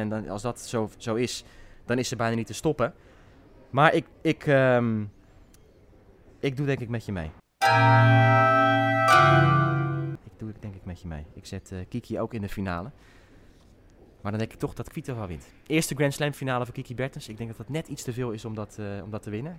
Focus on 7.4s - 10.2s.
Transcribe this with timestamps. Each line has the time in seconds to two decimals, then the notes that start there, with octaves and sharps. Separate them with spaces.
7.62 A#2 C#4 G4 A#4 E5 G5 G#5
9.08 G2 C#3 E3 F4 F#5 D6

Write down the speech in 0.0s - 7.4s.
En dan, als dat zo, zo is, dan is ze bijna niet te stoppen. Maar ik, ik, ehm, ik doe denk ik met je mee.